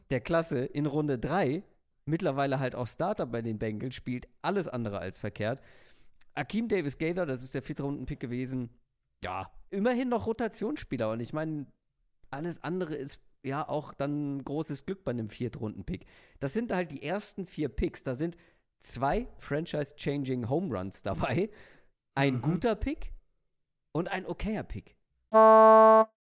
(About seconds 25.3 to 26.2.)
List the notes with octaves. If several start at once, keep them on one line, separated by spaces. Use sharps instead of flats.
A3